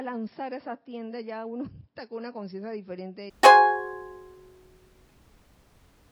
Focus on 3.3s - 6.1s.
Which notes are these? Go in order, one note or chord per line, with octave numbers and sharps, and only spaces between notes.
F#4 G#4 C5 G#5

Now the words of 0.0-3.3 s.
a lanzar a esa tienda, ya uno está con una conciencia diferente